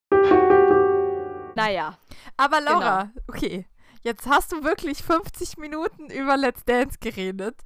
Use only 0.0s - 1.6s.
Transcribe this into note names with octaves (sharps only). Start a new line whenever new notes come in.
G4
F#4
G4
G4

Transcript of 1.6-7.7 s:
naja. Aber Laura, Genau. okay. Jetzt hast du wirklich 50 Minuten über Let's Dance geredet.